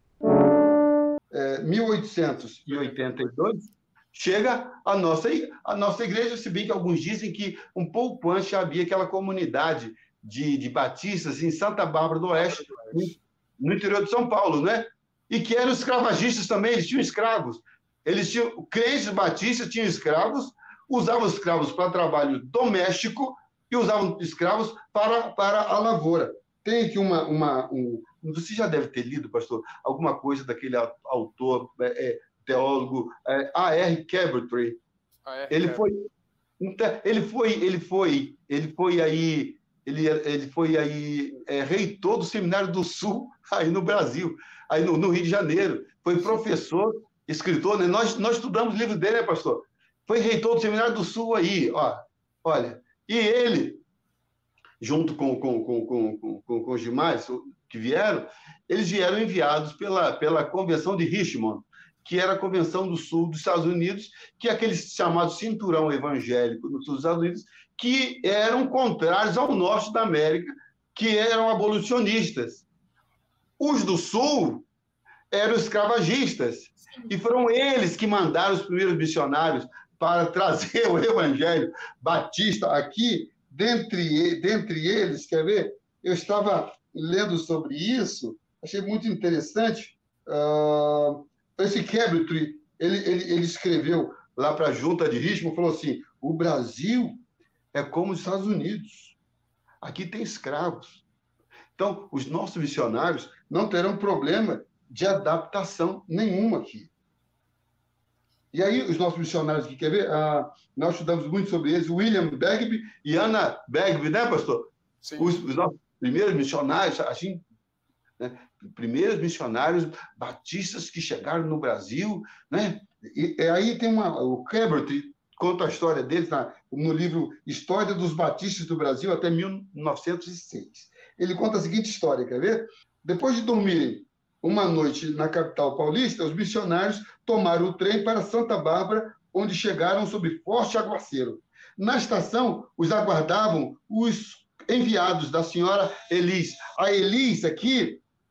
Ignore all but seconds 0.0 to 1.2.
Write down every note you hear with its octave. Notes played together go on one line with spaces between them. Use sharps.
C#3 F#3 A3 D4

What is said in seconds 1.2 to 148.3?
é, 1882, chega a nossa, a nossa igreja, se bem que alguns dizem que um pouco antes havia aquela comunidade de, de batistas em Santa Bárbara do Oeste, no, interior de São Paulo, né? E que eram escravagistas também, eles tinham escravos. Eles tinham, crentes batistas tinham escravos, usavam escravos para trabalho doméstico e usavam escravos para, para a lavoura. Tem aqui uma, uma um, você já deve ter lido, pastor, alguma coisa daquele autor, é, é teólogo é, A.R. Cabotry. Ele foi, ele foi, ele foi, ele foi aí, ele, ele foi aí é, reitor do Seminário do Sul aí no Brasil, aí no, no Rio de Janeiro. Foi professor, escritor, né? Nós, nós estudamos o livro dele, né, pastor? Foi reitor do Seminário do Sul aí, ó. Olha, e ele, junto com, com, com, com, com, com os demais que vieram, eles vieram enviados pela, pela Convenção de Richmond, que era a Convenção do Sul dos Estados Unidos, que é aquele chamado cinturão evangélico no sul dos Estados Unidos, que eram contrários ao norte da América, que eram abolicionistas. Os do Sul eram escravagistas, e foram eles que mandaram os primeiros missionários para trazer o evangelho batista aqui, dentre, dentre eles, quer ver? Eu estava lendo sobre isso, achei muito interessante. Uh, esse Cabotry, ele, ele, ele escreveu lá para a junta de ritmo, falou assim: o Brasil é como os Estados Unidos. Aqui tem escravos. Então, os nossos missionários não terão problema de adaptação nenhuma aqui. E aí, os nossos missionários aqui, quer ver? Ah, nós estudamos muito sobre eles, William Bagby e Anna Bagby, né, pastor? Sim. Os, os nossos primeiros missionários, assim, né? primeiros missionários batistas que chegaram no Brasil, né? E, e aí tem uma, o Cabert conta a história deles na, no livro História dos Batistas do Brasil até 1906. Ele conta a seguinte história, quer ver? Depois de dormirem uma noite na capital paulista, os missionários tomaram o trem para Santa Bárbara, onde chegaram sob forte aguaceiro. Na estação, os aguardavam os enviados da senhora Elis. A Elis aqui,